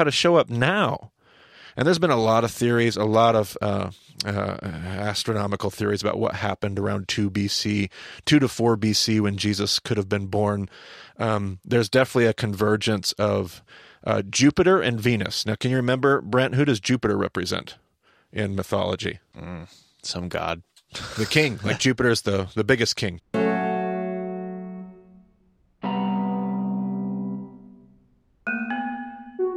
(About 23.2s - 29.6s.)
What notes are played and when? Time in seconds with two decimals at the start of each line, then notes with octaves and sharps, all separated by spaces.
23.34 F#3 A3 C#4 F#4
25.83 C3 G3 B3 B4 F#5 A#5
28.47 A3 A#3
28.70 B3
29.39 F#4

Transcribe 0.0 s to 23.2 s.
to show up now? And there's been a lot of theories, a lot of uh, uh, astronomical theories about what happened around 2 BC, 2 to 4 BC when Jesus could have been born. Um, there's definitely a convergence of uh, Jupiter and Venus. Now, can you remember, Brent, who does Jupiter represent in mythology? Mm, some god. The king, like Jupiter is the, the biggest king.